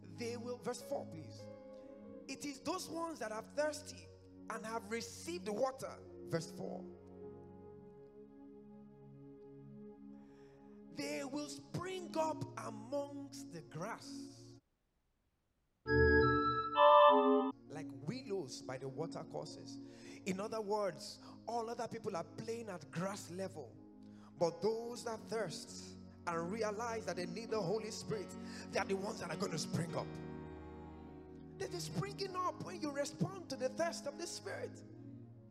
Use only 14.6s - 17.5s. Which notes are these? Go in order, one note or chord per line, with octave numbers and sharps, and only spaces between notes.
D#2 B2 D4 A4 G#6
E6
D5 A5 B5 C6 D6
C4 G#4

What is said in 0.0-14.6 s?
They will, verse 4, please. It is those ones that are thirsty and have received the water, verse 4 they will spring up amongst the grass